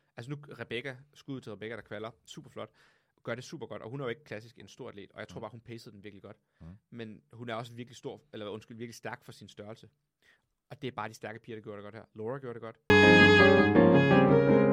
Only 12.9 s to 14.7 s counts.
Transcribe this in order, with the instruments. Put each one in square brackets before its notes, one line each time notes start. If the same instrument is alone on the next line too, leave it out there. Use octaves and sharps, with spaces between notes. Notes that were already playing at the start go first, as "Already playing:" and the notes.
Already playing: [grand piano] G2 [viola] G#4
[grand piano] F3 C4 D#4
G2
G3 C#4 G4
G#2
F3 A#3 C#4 F4
[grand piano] C#3 [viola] G#4
[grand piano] G3 C4 G4
[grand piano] C#3 [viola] A#4
[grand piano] G#3 C4